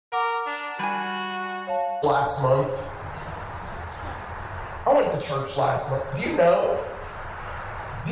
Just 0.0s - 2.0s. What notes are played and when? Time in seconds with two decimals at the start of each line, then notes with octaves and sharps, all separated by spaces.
0.12 A#4 F#5 D6
0.47 D4
0.79 G3 F#4 G#5
1.67 C#5 F5 A5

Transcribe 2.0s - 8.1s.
last month. I went to church last month. Do you know? Do